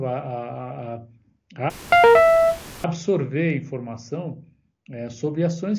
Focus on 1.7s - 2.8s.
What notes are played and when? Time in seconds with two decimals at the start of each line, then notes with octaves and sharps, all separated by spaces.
1.92 F5
2.04 A#4
2.15 E5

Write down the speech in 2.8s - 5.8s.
absorver informação é, sobre ações